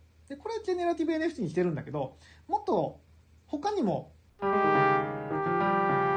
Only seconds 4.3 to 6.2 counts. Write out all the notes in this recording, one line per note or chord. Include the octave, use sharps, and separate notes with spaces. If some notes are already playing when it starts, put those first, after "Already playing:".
G3 G4
G#3
D#3
C#3
D#3 G4
F3
G3
C#3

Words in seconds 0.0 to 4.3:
で、これはジェネラティブ NFT にしてるんだけど、もっと他にも